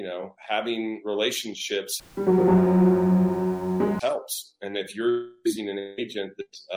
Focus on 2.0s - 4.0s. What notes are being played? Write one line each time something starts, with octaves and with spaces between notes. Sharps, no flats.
G3
F#3
F3
F#2 F#3
G#3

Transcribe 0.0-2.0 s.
know, having relationships